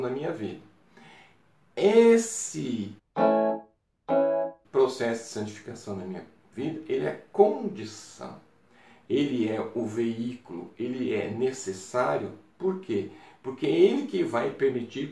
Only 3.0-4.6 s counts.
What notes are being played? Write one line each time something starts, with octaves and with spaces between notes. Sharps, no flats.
E3 A3 C#4 E4
E3 C#4 E4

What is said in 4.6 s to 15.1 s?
processo de santificação na minha vida, ele é condição ele é o veículo, ele é necessário. Por quê? Porque é ele que vai permitir